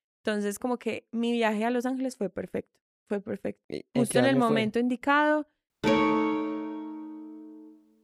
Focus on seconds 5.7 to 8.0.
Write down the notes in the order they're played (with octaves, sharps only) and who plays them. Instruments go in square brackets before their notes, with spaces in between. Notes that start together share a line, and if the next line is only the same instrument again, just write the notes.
[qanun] A3 D#4 A#4 C#5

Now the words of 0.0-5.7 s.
Entonces, como que mi viaje a Los Ángeles fue perfecto, fue perfecto. Justo en el momento indicado.